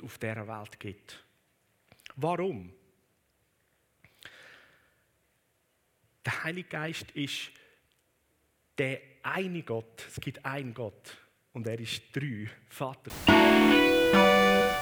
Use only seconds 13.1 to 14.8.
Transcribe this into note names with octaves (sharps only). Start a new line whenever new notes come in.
A3 D4 E4 F#4 F5 A#5
B4
G3 D5 F#5